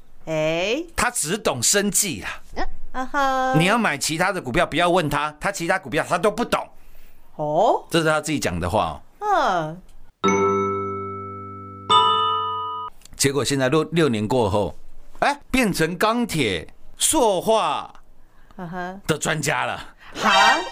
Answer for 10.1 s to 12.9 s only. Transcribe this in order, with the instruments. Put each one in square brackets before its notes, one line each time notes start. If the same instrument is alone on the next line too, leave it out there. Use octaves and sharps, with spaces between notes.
[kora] G2 B3 [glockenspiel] E6 C#7
[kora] A4 [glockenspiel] B5 D#6 F#7